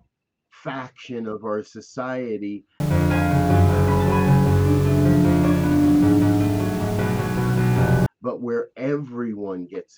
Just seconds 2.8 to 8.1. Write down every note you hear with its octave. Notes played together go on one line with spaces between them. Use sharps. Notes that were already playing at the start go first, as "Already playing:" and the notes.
Already playing: D3 F3 G#3
F2
F3 F5 G#5
C#3
F#2
F#1
C#4 B5
A5
F#3 G#5 B5
C#3
F#2
D4
A3
F3
F2
D4 C#5
B3
F#3
G#2
G#2
A3
F#3
G#2
B1 B4
F#3
B2
B1
F1